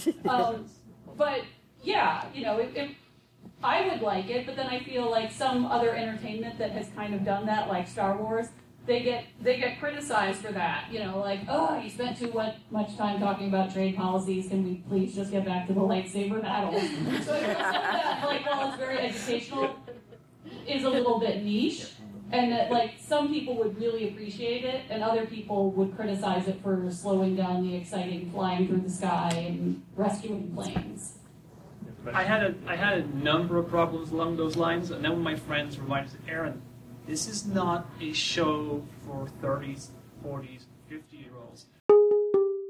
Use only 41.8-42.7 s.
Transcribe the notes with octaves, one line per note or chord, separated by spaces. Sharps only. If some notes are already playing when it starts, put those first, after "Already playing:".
G#4
G#4
G4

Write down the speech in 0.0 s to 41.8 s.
Um, but yeah, you know, it, it I would like it, but then I feel like some other entertainment that has kind of done that, like Star Wars, they get they get criticized for that. You know, like, oh, you spent too much time talking about trade policies. Can we please just get back to the lightsaber battle? so that, like, while it's very educational, is a little bit niche. And that, like, some people would really appreciate it, and other people would criticize it for slowing down the exciting flying through the sky and rescuing planes. I had a I had a number of problems along those lines, and then when my friends reminded me, Aaron, this is not a show for 30s, 40s, 50 year olds.